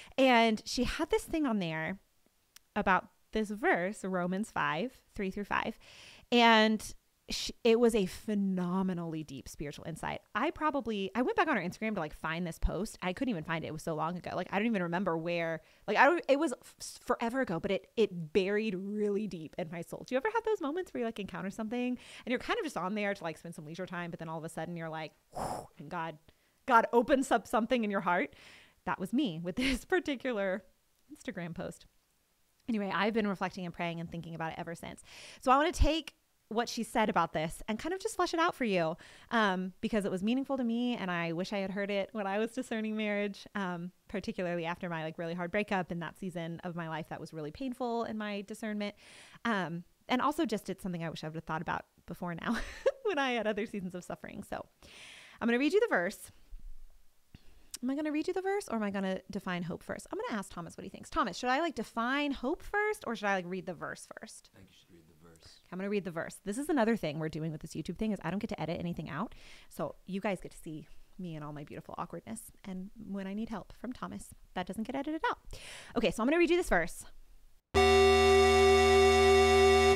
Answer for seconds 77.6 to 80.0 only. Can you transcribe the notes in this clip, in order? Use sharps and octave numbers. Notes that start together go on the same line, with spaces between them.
D#2 G4 F#5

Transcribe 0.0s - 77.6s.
And she had this thing on there about this verse, Romans 5, 3 through 5. And it was a phenomenally deep spiritual insight. I probably I went back on her Instagram to like find this post. I couldn't even find it. It was so long ago. Like I don't even remember where. Like I don't it was forever ago, but it it buried really deep in my soul. Do you ever have those moments where you like encounter something and you're kind of just on there to like spend some leisure time, but then all of a sudden you're like, and God God opens up something in your heart. That was me with this particular Instagram post. Anyway, I've been reflecting and praying and thinking about it ever since. So I want to take what she said about this and kind of just flesh it out for you um, because it was meaningful to me and i wish i had heard it when i was discerning marriage um, particularly after my like really hard breakup in that season of my life that was really painful in my discernment um, and also just it's something i wish i would have thought about before now when i had other seasons of suffering so i'm going to read you the verse Am I going to read you the verse or am I going to define hope first? I'm going to ask Thomas what he thinks. Thomas, should I like define hope first or should I like read the verse first? I think you should read the verse. I'm going to read the verse. This is another thing we're doing with this YouTube thing is I don't get to edit anything out. So you guys get to see me and all my beautiful awkwardness and when I need help from Thomas, that doesn't get edited out. Okay, so I'm going to read you this verse.